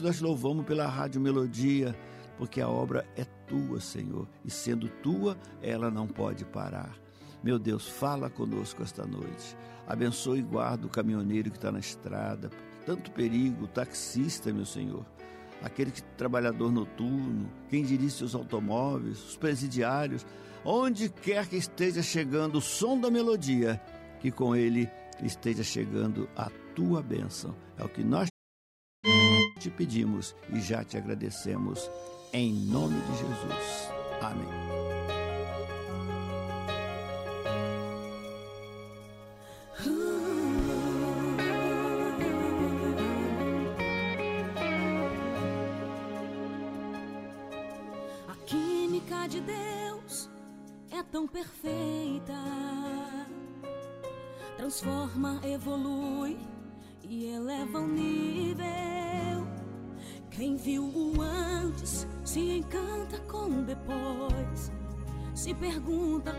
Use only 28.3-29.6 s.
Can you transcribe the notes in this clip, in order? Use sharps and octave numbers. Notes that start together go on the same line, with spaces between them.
G#2 A3 C6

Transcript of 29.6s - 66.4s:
te pedimos e já te agradecemos. Em nome de Jesus. Amém. Pergunta